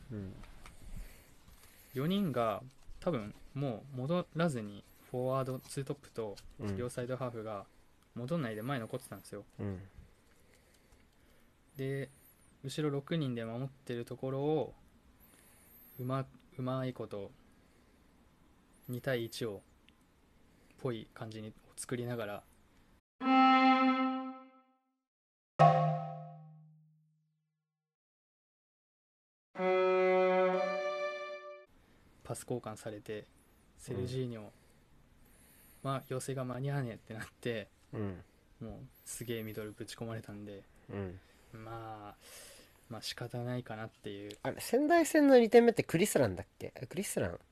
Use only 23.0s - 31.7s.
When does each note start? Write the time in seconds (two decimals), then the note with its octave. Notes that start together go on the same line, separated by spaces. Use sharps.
23.23 C4
25.59 D#3 C5 E5 F5 G5 C#6
29.57 F#3
30.56 D5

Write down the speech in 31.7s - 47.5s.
パス交換されてセルジーニョ、まあ要請が間に合わねえってなってうん。もうすげえミドルぶち込まれたんでうん。まあまあ仕方ないかなっていう。あれ、仙台戦の2点目ってクリスランだっけ？あクリスラン？